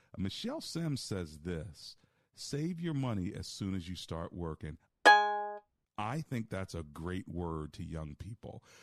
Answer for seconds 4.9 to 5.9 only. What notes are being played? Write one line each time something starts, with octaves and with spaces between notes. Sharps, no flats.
G#3 G#5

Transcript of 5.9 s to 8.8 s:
I think that's a great word to young people.